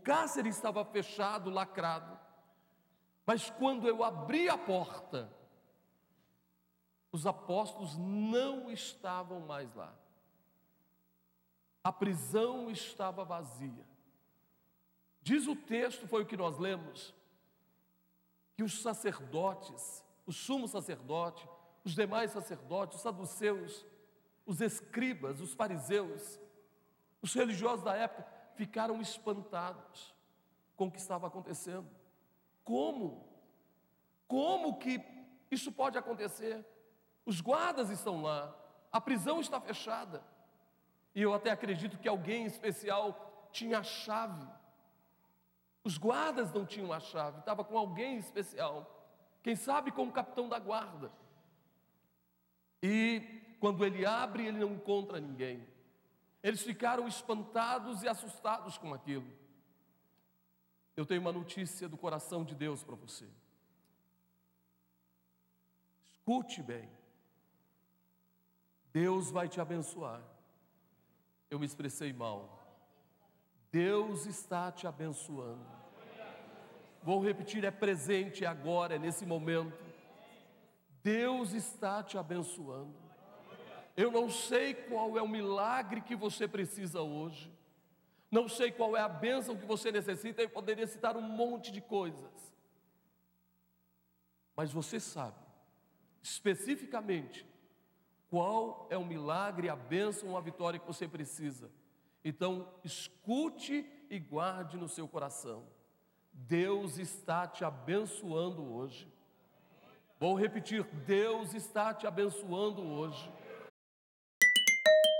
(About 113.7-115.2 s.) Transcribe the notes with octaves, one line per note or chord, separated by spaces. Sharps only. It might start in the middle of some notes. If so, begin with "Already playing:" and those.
B6
F#7
C7
D#5
G7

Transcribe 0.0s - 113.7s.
cárcere estava fechado, lacrado. Mas quando eu abri a porta, os apóstolos não estavam mais lá. A prisão estava vazia. Diz o texto, foi o que nós lemos, que os sacerdotes, o sumo sacerdote, os demais sacerdotes, os saduceus, os escribas, os fariseus, os religiosos da época, ficaram espantados com o que estava acontecendo. Como? Como que isso pode acontecer? Os guardas estão lá, a prisão está fechada. E eu até acredito que alguém especial tinha a chave. Os guardas não tinham a chave, estava com alguém especial. Quem sabe com o capitão da guarda. E quando ele abre, ele não encontra ninguém. Eles ficaram espantados e assustados com aquilo. Eu tenho uma notícia do coração de Deus para você. Escute bem. Deus vai te abençoar. Eu me expressei mal. Deus está te abençoando. Vou repetir, é presente, é agora, é nesse momento. Deus está te abençoando. Eu não sei qual é o milagre que você precisa hoje. Não sei qual é a bênção que você necessita. Eu poderia citar um monte de coisas. Mas você sabe, especificamente, qual é o milagre, a bênção, a vitória que você precisa. Então, escute e guarde no seu coração. Deus está te abençoando hoje. Vou repetir: Deus está te abençoando hoje.